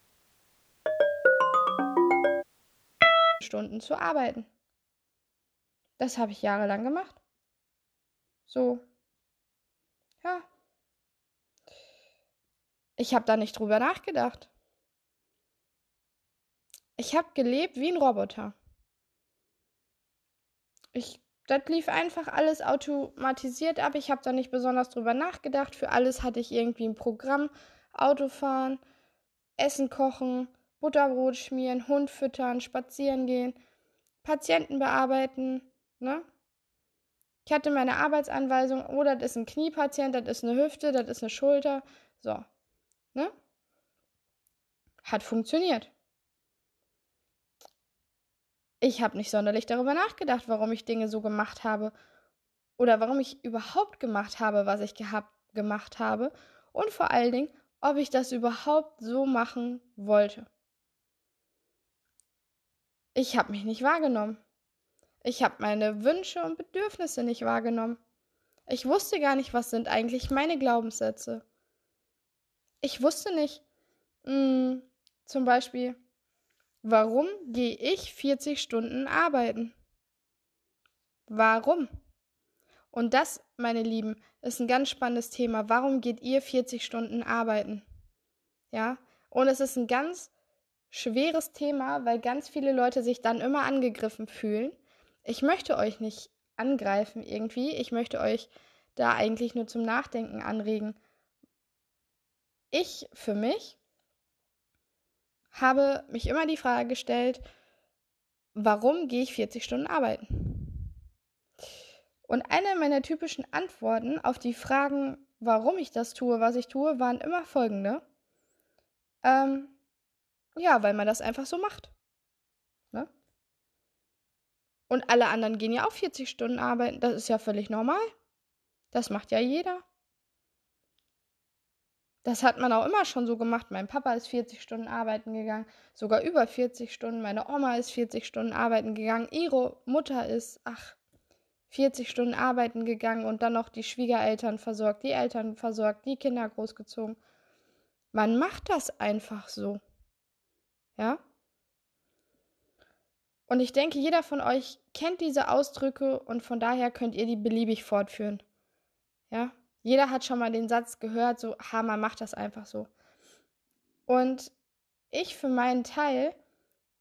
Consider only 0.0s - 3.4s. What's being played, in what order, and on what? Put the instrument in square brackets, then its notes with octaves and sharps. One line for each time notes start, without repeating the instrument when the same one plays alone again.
[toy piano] D#5
D5
C5
C6
D#6
D6
C#4
F4
G5
D5
[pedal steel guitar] E5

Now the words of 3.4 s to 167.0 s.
Stunden zu arbeiten. Das habe ich jahrelang gemacht. So. Ja. Ich habe da nicht drüber nachgedacht. Ich habe gelebt wie ein Roboter. Ich, das lief einfach alles automatisiert ab. Ich habe da nicht besonders drüber nachgedacht. Für alles hatte ich irgendwie ein Programm. Autofahren, Essen kochen, Butterbrot schmieren, Hund füttern, spazieren gehen, Patienten bearbeiten, ne? Ich hatte meine Arbeitsanweisung, oh, das ist ein Kniepatient, das ist eine Hüfte, das ist eine Schulter. So. Ne? Hat funktioniert. Ich habe nicht sonderlich darüber nachgedacht, warum ich Dinge so gemacht habe oder warum ich überhaupt gemacht habe, was ich gehabt, gemacht habe und vor allen Dingen, ob ich das überhaupt so machen wollte. Ich habe mich nicht wahrgenommen. Ich habe meine Wünsche und Bedürfnisse nicht wahrgenommen. Ich wusste gar nicht, was sind eigentlich meine Glaubenssätze. Ich wusste nicht, mh, hm, zum Beispiel, warum gehe ich 40 Stunden arbeiten? Warum? Und das, meine Lieben, ist ein ganz spannendes Thema. Warum geht ihr 40 Stunden arbeiten? Ja, und es ist ein ganz schweres Thema, weil ganz viele Leute sich dann immer angegriffen fühlen ich möchte euch nicht angreifen irgendwie. Ich möchte euch da eigentlich nur zum Nachdenken anregen. Ich für mich habe mich immer die Frage gestellt, warum gehe ich 40 Stunden arbeiten? Und eine meiner typischen Antworten auf die Fragen, warum ich das tue, was ich tue, waren immer folgende. Ähm, ja, weil man das einfach so macht. Ne? Und alle anderen gehen ja auch 40 Stunden arbeiten. Das ist ja völlig normal. Das macht ja jeder. Das hat man auch immer schon so gemacht. Mein Papa ist 40 Stunden arbeiten gegangen, sogar über 40 Stunden. Meine Oma ist 40 Stunden arbeiten gegangen. Ihre Mutter ist, ach, 40 Stunden arbeiten gegangen und dann noch die Schwiegereltern versorgt, die Eltern versorgt, die Kinder großgezogen. Man macht das einfach so. Ja? Und ich denke, jeder von euch kennt diese Ausdrücke und von daher könnt ihr die beliebig fortführen. Ja? Jeder hat schon mal den Satz gehört, so, ha, man macht das einfach so. Und ich für meinen Teil